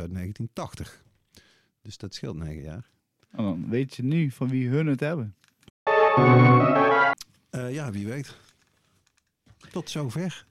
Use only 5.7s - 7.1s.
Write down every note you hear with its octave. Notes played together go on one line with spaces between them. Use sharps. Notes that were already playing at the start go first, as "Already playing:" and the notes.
G#4 A4 C#5 D#5 A5
B2 D3 C4 F#4 C#6
C#4 D#5 E5
A4 C#5 G5 G#5
F5 B5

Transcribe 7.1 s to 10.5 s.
Eh, ja, wie weet. Tot zover.